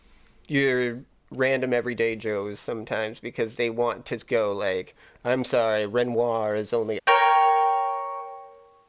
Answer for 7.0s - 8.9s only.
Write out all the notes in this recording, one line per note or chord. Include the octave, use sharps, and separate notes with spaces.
A#4 C#5 G5